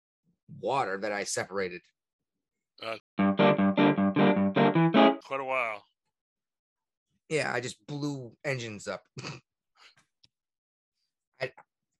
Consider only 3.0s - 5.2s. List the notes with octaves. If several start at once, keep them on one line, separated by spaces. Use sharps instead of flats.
G2
D3 G3 A#3 D4
G2
D3 G3 A#3 D4
G2
D3 G3 A#3 D4
G2
D3 G3 A#3 D4
E3
A3 C#4 E4 G#4